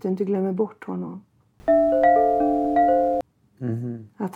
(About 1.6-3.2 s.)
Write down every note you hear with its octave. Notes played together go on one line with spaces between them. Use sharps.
D4 E5
C5
F5
A4
D4
D4
F5
C5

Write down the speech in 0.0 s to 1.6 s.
du inte glömmer bort honom.